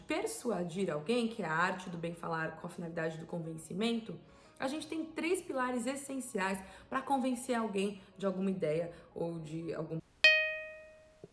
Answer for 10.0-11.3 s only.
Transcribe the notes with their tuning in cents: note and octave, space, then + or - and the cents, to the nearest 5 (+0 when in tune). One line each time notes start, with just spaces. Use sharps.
D#5 +5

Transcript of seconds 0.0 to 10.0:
persuadir alguém, que é a arte do bem falar com a finalidade do convencimento, a gente tem três pilares essenciais para convencer alguém de alguma ideia ou de algum